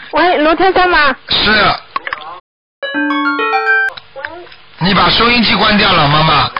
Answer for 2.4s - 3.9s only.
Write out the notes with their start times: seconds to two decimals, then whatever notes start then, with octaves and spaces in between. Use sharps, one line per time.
2.83 C#5
2.94 D4
3.10 C#6
3.25 F6
3.39 A4
3.53 G5
3.66 G6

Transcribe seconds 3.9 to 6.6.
你把收音机关掉了，妈妈。